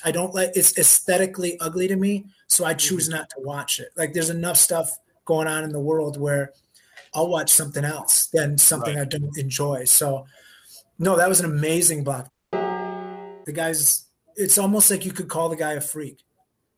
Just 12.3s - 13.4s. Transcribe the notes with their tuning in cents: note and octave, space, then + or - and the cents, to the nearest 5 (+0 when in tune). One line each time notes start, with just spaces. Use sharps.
F#3 +0 G4 +40 E5 -35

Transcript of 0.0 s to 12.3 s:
I don't like it's aesthetically ugly to me, so I choose not to watch it. Like there's enough stuff going on in the world where I'll watch something else than something Right. I don't enjoy. So no, that was an amazing block.